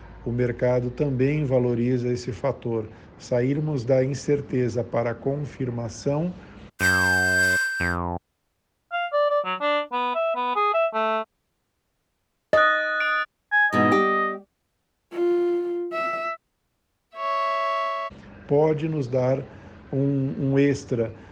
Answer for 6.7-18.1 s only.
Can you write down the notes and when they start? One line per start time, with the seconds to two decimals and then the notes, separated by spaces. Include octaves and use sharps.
6.81 F#2 G6
7.80 F2
8.92 F5
9.13 D5
9.30 D5
9.45 F#3
9.61 D4
9.92 B3
10.15 E5
10.36 B3
10.56 G#4
10.74 E5
10.93 A3
12.53 D#5 F#6 A6
13.00 D#6 D7
13.52 G#5
13.72 G#2 B2 E3 D#5
13.91 G3 G4
15.12 F4
15.93 E5
17.15 C#5 E5